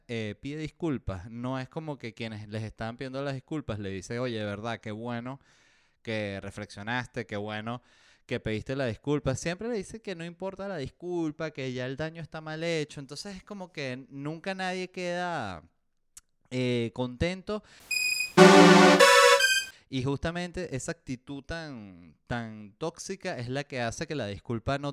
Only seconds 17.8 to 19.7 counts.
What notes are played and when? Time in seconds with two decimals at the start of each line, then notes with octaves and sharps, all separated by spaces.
17.91 D#7
18.37 F3 G3 D4 F#4
18.99 B4 C#5 E6 A6
19.39 G6 D#7